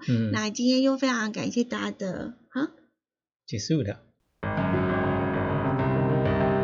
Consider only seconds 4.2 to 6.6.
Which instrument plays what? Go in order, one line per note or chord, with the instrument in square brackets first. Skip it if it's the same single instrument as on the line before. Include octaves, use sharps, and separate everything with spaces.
[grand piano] G#1
F#2
F#3
G#1
C#3
G#1
G#1
C#3
C3
C2
D#3
D#3
C2
C3